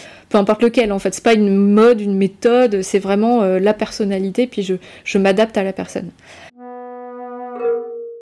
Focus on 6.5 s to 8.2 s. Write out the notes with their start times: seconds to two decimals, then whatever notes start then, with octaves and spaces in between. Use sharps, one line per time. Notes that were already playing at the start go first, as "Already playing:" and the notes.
6.51 B3
7.56 G#4 A#4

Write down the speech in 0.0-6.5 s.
peu importe lequel en fait. C'est pas une mode, une méthode, c'est vraiment euh, la personnalité, puis je, je m'adapte à la personne.